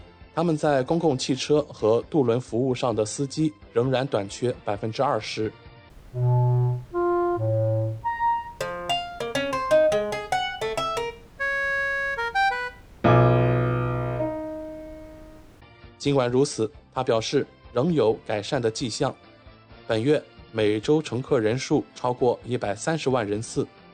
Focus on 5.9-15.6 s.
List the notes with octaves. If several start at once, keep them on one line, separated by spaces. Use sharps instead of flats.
B2
F4
A2
A#5
F3
F5
A#3
C#4
C5
D#4
G#3
G#4
F#5
A3
E5
A#4
C#5
A#4
G5
B4
B1 F3 G#5 D6
D#4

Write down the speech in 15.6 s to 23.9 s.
尽管如此，他表示仍有改善的迹象。本月每周乘客人数超过一百三十万人次，